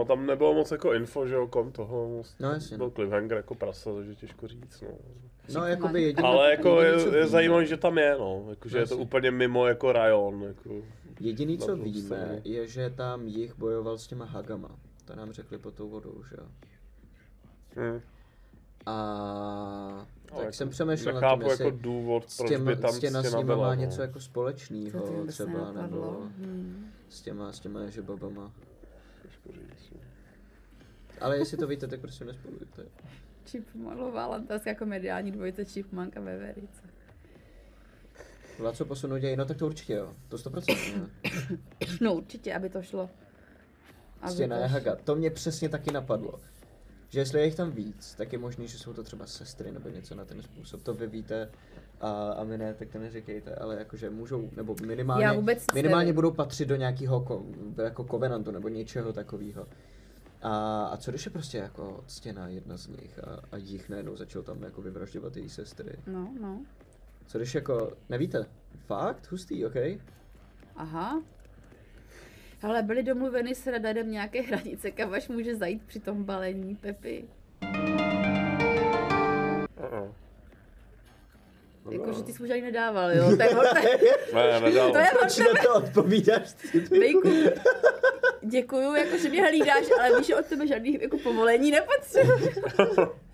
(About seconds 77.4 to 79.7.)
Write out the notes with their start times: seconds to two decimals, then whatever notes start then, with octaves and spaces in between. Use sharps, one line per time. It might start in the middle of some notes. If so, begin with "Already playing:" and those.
77.62 G2 F5
77.74 D#3 D#5
77.87 D#5
77.94 G2 F5
78.10 G2 F5
78.24 D3 G5
78.35 F5
78.44 D4
78.60 D2 A#4
78.77 D3 A4
78.93 D4 F4
79.10 D3 G4
79.26 G3
79.43 D#4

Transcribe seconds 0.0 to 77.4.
tam nebylo moc jako info, že jo, kom toho, moc, No, jasně, byl no. cliffhanger jako prasa, takže těžko říct, no. No, jakoby jediný, Ale jako jediný, je, je zajímavé, že tam je, no, jako, že je to úplně mimo jako rajon, jako. Jediný, na co víme, stranu. je, že tam jich bojoval s těma hagama. To nám řekli pod tou vodou, že jo. Hm. A tak Ale jsem jako přemýšlel nad Nechápu tím, jestli jako důvod, s proč těma, by tam stěna s nima byla, má no. něco jako společného třeba, nebo Hmm. s těma, s těma ježebabama. Těžko říct, no. Ale jestli to víte, tak prosím nespolujte. Chipmanová lantarská komediální dvojice Chipmunk a Veverice. Vlá, co posunu ději, no tak to určitě jo. To 100%. ne? No určitě, aby to šlo. Aby Stěna to je šlo. haga. To mě přesně taky napadlo. Že jestli je jich tam víc, tak je možný, že jsou to třeba sestry nebo něco na ten způsob. To vy víte a, a my ne, tak to neříkejte, ale jakože můžou, nebo minimálně, Já vůbec minimálně nevím. budou patřit do nějakého ko, jako kovenantu nebo něčeho takového. A, a co když je prostě jako stěna jedna z nich a, a jich najednou začal tam jako vyvražďovat její sestry? No, no. Co když jako, nevíte? Fakt? Hustý, ok? Aha. Ale byly domluveny s Radarem nějaké hranice, kam až může zajít při tom balení Pepi.